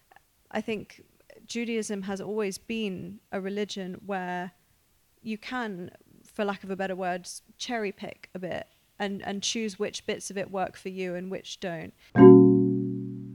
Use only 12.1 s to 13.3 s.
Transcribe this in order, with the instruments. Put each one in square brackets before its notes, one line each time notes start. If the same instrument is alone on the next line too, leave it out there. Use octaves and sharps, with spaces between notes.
[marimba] B2 G3 A#3 C#4 F#4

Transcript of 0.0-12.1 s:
I think Judaism has always been a religion where you can, for lack of a better word, cherry pick a bit and, and choose which bits of it work for you and which don't.